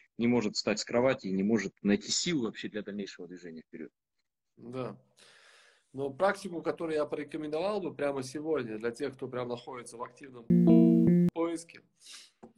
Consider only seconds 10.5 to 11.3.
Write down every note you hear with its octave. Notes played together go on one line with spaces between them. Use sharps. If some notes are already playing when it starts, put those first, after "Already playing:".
Already playing: F3 A#3
A#3 E4
F3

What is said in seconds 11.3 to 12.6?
поиске,